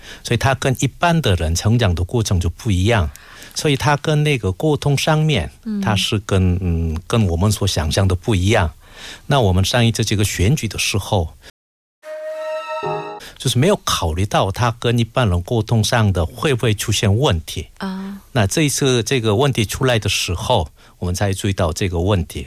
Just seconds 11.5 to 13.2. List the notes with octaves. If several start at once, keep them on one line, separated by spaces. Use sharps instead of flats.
D#5
A#5 E6
D#3 F#4 G#4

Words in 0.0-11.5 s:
所以他跟一般的人成长的过程就不一样。所以他跟那个沟通上面，他是跟嗯跟我们所想象的不一样。那我们上一次这个选举的时候，